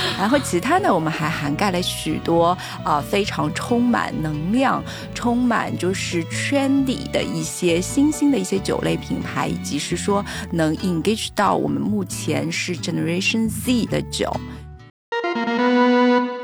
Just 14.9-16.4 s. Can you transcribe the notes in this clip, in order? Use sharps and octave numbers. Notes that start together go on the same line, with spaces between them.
A#4
F4
A#3
A#3
B3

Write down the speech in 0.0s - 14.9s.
然后其他呢，我们还涵盖了许多啊非常充满能量、充满就是圈里的一些新兴的一些酒类品牌，以及是说能 engage 到我们目前是 Generation Z 的酒。